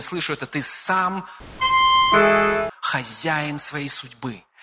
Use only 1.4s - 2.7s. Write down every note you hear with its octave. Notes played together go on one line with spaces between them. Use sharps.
C6
E3 G#3 E4 F#4 G#4 A4